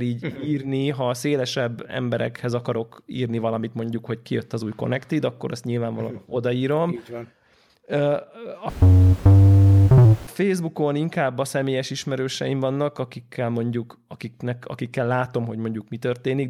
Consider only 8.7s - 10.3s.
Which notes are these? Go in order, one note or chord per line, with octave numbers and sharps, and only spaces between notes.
F#2
G2
C3
B2
A2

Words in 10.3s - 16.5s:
Facebookon inkább a személyes ismerőseim vannak, akikkel mondjuk, akiknek, akikkel látom, hogy mondjuk mi történik,